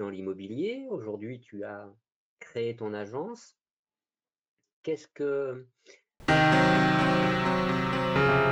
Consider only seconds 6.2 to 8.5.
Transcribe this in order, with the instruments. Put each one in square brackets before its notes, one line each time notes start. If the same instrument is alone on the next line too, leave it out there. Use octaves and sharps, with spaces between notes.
[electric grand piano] C3 [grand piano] D#3
[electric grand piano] F#3 C4
C3
F#3 C4
C3
F#3 C4
C3
F#3 C4
[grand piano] C#3 [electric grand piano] F3
[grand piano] C3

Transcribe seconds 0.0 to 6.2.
dans l'immobilier. Aujourd'hui, tu as créé ton agence. Qu'est-ce que,